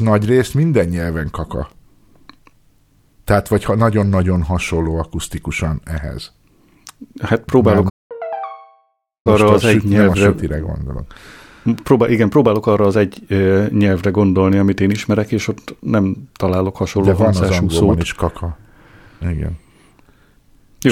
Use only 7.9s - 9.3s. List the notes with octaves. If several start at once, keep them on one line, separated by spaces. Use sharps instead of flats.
A#4
E5
G5
C#6